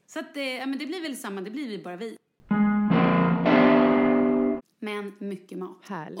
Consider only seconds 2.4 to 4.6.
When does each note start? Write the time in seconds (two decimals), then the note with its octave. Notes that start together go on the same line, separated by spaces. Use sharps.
2.51 G#3
2.90 F3 A#3 C4 A#4 C5
3.46 B3 D4 G4 C5 D5 E5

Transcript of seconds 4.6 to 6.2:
Men mycket mat. Härligt.